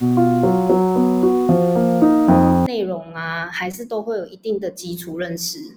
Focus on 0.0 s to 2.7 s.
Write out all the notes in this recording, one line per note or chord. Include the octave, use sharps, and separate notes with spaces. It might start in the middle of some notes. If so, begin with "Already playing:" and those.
Already playing: B2
F4
F#3
F#3
B3
F#4
F3
A#3
D#4
F2